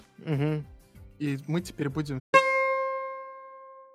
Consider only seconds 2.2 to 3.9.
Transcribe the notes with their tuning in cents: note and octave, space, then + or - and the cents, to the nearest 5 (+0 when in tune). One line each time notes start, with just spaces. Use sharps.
C5 +30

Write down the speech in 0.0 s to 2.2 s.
угу. И мы теперь будем